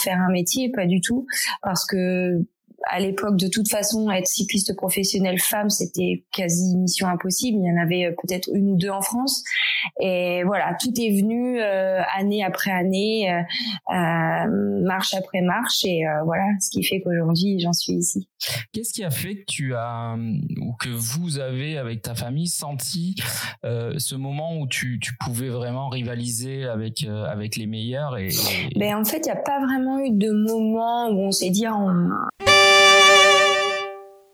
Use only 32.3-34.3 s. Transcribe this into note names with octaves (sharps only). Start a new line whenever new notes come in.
G4 D5